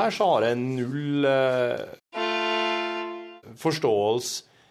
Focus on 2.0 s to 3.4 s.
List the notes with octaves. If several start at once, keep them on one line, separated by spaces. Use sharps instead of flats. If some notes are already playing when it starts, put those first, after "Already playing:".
A3 F4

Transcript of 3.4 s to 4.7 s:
forståelse,